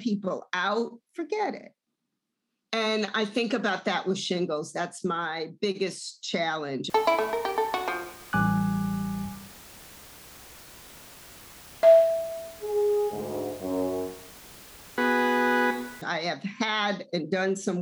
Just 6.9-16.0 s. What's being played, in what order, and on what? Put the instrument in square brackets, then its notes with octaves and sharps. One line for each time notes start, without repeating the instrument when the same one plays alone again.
[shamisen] A4
E4
A3
A#4
G4
A4
F#4
F3
[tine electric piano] A1 G3 G#5 D6 F#6
[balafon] E5
[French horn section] G#4
D2 G#2
F#2
[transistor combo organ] B3 F#4 G#4 B4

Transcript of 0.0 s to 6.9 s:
people out, forget it. And I think about that with shingles. That's my biggest challenge.